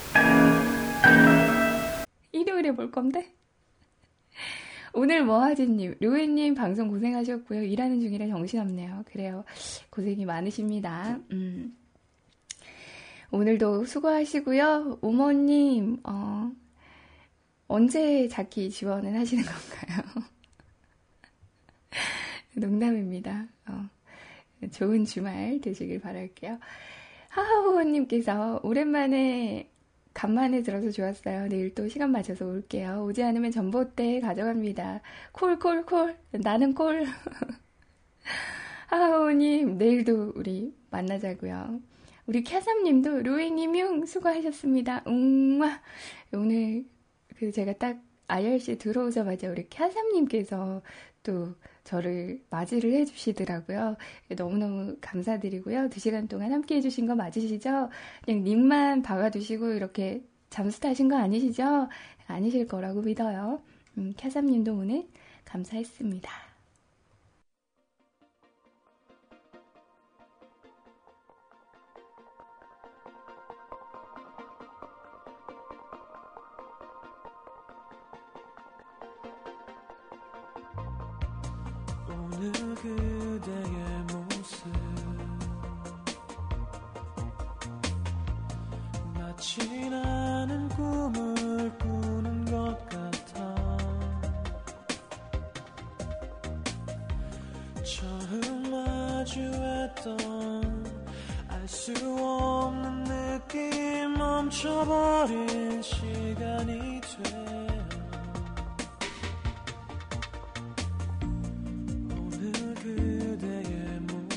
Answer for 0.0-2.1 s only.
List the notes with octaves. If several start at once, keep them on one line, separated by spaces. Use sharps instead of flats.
C#3 E3 A#3 D#4 G#5
C#3 E3 A#3 D#4 G5
E5
E5